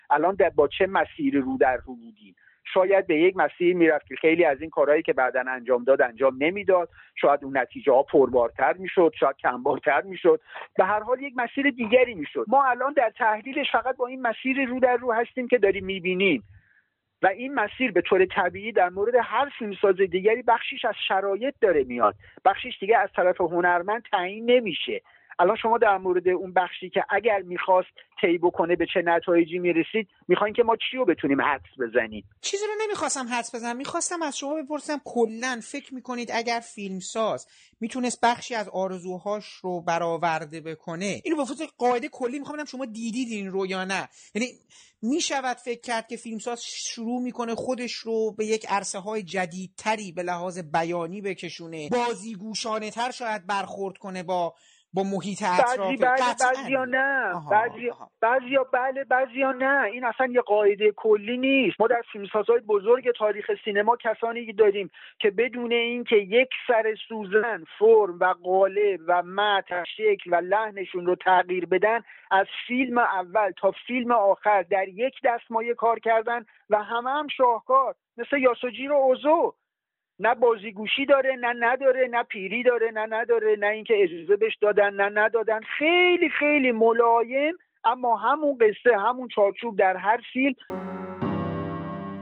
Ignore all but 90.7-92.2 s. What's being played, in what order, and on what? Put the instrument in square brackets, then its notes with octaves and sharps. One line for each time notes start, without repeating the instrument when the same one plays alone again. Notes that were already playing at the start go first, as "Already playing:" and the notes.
Already playing: [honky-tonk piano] F#2 [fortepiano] G3 A#3 C#4 F#4
[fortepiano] E2 C#3 E3 [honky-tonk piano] G2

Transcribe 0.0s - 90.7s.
الان در با چه مسیر رو در رو بودیم؟ شاید به یک مسیر می‌رفت که خیلی از این کارهایی که بعدا انجام داد انجام نمی‌داد. شاید اون نتیجه ها پربارتر می‌شد شاید کمبارتر می‌شد. به هر حال یک مسیر دیگری می‌شد. ما الان در تحلیلش فقط با این مسیر رو در رو هستیم که داریم می‌بینیم. و این مسیر به طور طبیعی در مورد هر فیلمساز دیگری بخشیش از شرایط داره میاد. بخشیش دیگه از طرف هنرمند تعیین نمیشه. الان شما در مورد اون بخشی که اگر می‌خواست طی بکنه به چه نتایجی می‌رسید می‌خواین که ما چی رو بتونیم حدس بزنیم؟ چیزی رو نمی‌خواستم حدس بزنم. می‌خواستم از شما بپرسم کلا فکر می‌کنید اگر فیلمساز می‌تونست بخشی از آرزوهاش رو برآورده بکنه اینو به قاعده کلی می‌خوام شما دیدید این رو یا نه. یعنی می‌شود فکر کرد که فیلمساز شروع می‌کنه خودش رو به یک عرصه های جدیدتری به لحاظ بیانی بکشونه بازیگوشانه تر شاید برخورد کنه با با محیط اطراف بعضی بله بعضی یا نه. بعضی بعضی یا بله بعضی یا نه. این اصلا یه قاعده کلی نیست. ما در فیلمسازهای بزرگ تاریخ سینما کسانی داریم که بدون اینکه یک سر سوزن فرم و قالب و متن شکل و لحنشون رو تغییر بدن از فیلم اول تا فیلم آخر در یک دستمایه کار کردن و همه هم شاهکار. مثل یاسوجی رو اوزو. نه بازیگوشی داره نه نداره نه پیری داره نه نداره نه اینکه اجازه بهش دادن نه ندادن. خیلی خیلی ملایم اما همون قصه همون چارچوب در هر فیلم